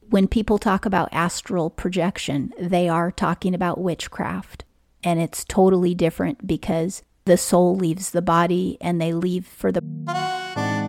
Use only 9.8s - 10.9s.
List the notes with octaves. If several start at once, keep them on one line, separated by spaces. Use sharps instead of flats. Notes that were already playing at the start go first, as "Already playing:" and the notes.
Already playing: D#3 F#3 A#3
F4
F#4
A2 E3 G#3 C4 D4 D#4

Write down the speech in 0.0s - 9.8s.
When people talk about astral projection, they are talking about witchcraft and it's totally different because the soul leaves the body and they leave for the